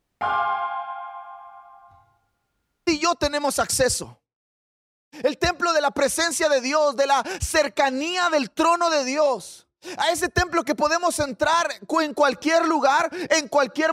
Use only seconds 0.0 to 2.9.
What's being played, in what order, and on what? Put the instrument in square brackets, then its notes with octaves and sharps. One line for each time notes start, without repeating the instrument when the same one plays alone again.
[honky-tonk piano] F5 G5 G#5 C6 D6 F6